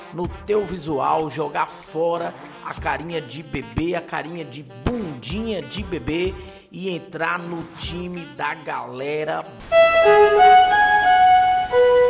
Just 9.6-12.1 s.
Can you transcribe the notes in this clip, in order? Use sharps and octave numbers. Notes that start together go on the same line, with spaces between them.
E5
G#4
F#5
G#5
F#5
B4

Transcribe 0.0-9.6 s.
no teu visual, jogar fora a carinha de bebê, a carinha de bundinha de bebê e entrar no time da galera